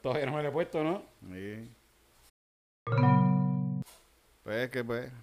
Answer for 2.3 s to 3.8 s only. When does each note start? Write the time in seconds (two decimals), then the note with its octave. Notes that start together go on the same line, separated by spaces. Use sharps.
2.87 A#2
2.92 C#3
2.98 B3
3.03 F#3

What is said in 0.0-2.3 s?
Todavía no me lo he puesto, ¿no? Sí.